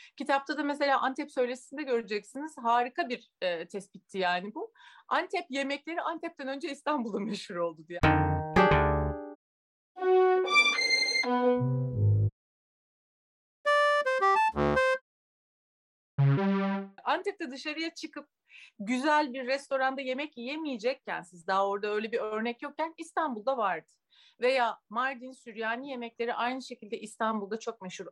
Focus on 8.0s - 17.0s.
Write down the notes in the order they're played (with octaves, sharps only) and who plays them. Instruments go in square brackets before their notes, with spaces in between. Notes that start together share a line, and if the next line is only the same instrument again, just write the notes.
[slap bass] F2 D3 [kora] D#3
[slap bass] F#3 [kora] D4 G4 G#4
[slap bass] D2 D3
[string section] F#4
D6
C7
B3
C3
G#1
[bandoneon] D5
C5
G4
A5
D2
C5
[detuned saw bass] C#3
G3